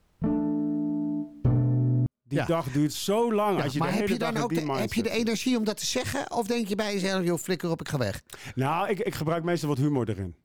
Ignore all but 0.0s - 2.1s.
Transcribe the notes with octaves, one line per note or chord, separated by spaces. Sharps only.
E3 A3 D4
B2 A3 D4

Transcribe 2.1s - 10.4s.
Die Ja. dag duurt zo lang. Ja, als je maar de heb hele je dan dag ook de, heb je de energie om dat te zeggen? Of denk je bij jezelf, joh, flikker op, ik ga weg? Nou, ik, ik gebruik meestal wat humor erin.